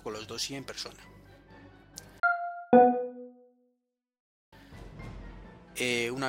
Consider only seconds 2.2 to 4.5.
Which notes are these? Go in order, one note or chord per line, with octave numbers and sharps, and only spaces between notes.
F5
B3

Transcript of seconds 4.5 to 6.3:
Eh, una